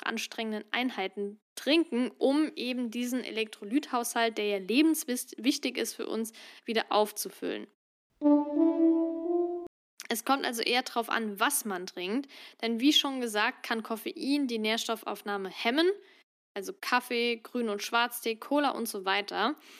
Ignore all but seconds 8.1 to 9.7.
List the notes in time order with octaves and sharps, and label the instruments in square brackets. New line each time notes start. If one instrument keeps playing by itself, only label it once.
[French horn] D4
E4
F4